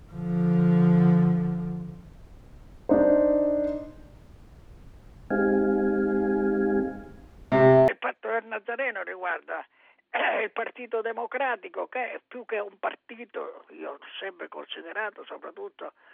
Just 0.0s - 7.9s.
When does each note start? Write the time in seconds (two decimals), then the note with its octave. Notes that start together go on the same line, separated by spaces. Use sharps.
0.11 D3 F3
2.89 D4 D#4 C5
5.30 G#3 C4 D#4 G4 F5 G#5
7.52 C3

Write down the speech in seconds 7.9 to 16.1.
il patto del Nazareno riguarda eh, il Partito Democratico, che è più che un partito, io ho sempre considerato soprattutto